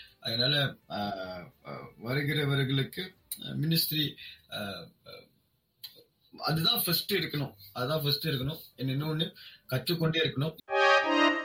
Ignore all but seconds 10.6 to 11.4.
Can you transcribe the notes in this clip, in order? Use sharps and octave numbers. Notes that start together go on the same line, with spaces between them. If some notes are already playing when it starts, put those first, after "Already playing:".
G4 C#5 D#5 G5 G#5
D4 E4 C5 D#5 A#5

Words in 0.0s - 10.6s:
அதனால uh, uh, வருகிறவர்களுக்கு uh, மினிஸ்ட்ரி அதுதான் ஃபர்ஸ்ட் இருக்கணும். அதுதான் ஃபர்ஸ்ட் இருக்கணும். இன்னொன்னு கற்றுக்கொண்டே இருக்கணும்.